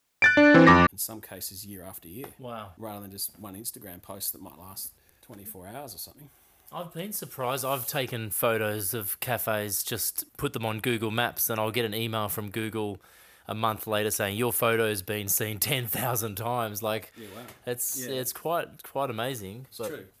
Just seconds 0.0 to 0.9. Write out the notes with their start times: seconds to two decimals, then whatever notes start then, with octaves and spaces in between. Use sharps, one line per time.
0.22 F#6 A6 D7
0.37 D4
0.54 E3 C4
0.67 F2 D6 A#6